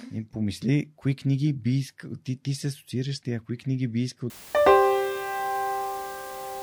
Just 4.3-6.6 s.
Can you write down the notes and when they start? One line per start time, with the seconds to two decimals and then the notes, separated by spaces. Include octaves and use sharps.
4.55 D5
4.66 G4 C5